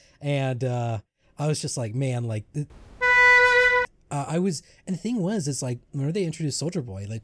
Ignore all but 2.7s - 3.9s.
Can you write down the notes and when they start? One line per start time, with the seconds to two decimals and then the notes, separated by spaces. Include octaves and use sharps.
3.02 B4